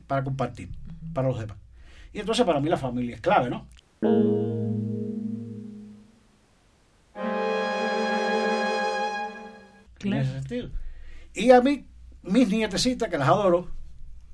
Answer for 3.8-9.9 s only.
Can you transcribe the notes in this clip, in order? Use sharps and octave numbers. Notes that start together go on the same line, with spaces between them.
A2 G#3 A#3
G3 A3 C5 D#5 G#5